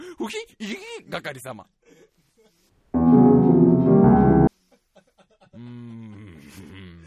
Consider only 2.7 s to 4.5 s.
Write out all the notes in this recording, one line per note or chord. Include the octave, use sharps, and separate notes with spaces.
E2
C#3 F#3
E2
C3 F3
C3
D#3 G3 A#3
C#2
C3 E3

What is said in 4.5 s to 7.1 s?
うーん。